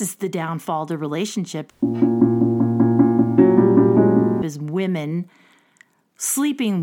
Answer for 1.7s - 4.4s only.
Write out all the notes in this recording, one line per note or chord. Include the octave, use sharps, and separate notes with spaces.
A#2
A#2
A#2
A#2
A#2
A#2
A#2
A#2
A#2 F#3
A#2 G3
A#2 G3
A#2 F#3 G#3
A#2